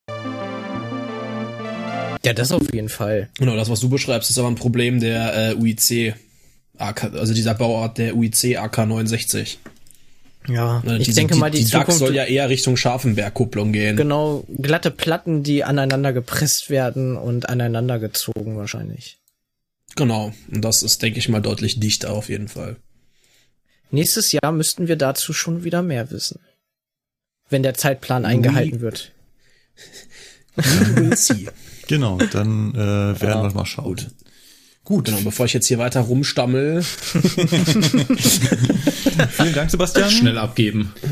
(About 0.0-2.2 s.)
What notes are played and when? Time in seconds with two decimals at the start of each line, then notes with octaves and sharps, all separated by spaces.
0.08 A2 D5
0.25 C4
0.41 G3
0.58 A2
0.75 A#2
0.92 C4
1.08 A3
1.26 A#2
1.42 A#2 D5
1.59 A3
1.65 E5
1.76 F3
1.87 F5
1.93 C4